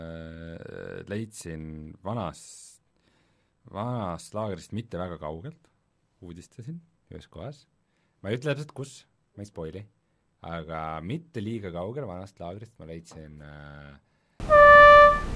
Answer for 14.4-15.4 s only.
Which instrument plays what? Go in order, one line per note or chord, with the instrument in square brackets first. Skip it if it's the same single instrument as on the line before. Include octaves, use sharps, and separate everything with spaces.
[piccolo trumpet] D5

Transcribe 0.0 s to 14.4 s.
leidsin vanast vanast laagrist mitte väga kaugelt, uudistasin ühes kohas, ma ei ütle täpselt, kus, ma ei spoili, aga mitte liiga kaugel vanast laagrist ma leidsin äh,